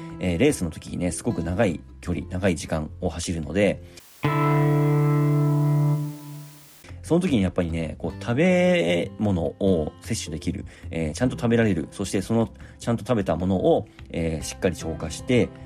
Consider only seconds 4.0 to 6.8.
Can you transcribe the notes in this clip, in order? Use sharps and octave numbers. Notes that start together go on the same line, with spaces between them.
D3 E4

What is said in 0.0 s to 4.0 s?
えー、レースの時にね、すごく長い距離、長い時間を走るので、